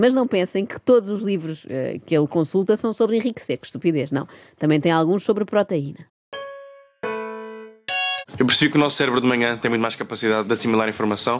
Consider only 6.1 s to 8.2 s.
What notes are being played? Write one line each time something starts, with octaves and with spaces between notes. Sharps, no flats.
C#5 G7
A3 A4 B4
C#5 F#5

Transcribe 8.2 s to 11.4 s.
Eu percebi que o nosso cérebro de manhã tem muito mais capacidade de assimilar informação.